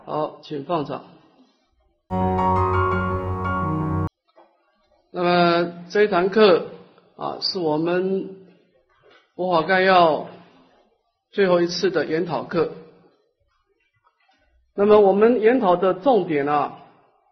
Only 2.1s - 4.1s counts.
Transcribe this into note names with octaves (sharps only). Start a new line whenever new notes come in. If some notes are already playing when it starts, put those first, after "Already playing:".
Already playing: F#2 F#3 F#5 A#5
F#2
F#2 A#5 C#6
F#2 C6 D#6
F#2 C#6 F6
F#3 C#6 F6
F#2
F#2
F#2 C#6 F6
D#3
F#2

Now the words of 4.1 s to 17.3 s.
那么这一堂课啊，是我们佛法概要最后一次的研讨课。那么我们研讨的重点啊。